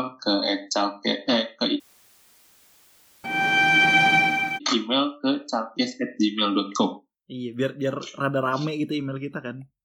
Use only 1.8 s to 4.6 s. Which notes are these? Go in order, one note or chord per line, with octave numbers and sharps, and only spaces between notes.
G5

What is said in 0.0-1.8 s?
ke @calke eh ke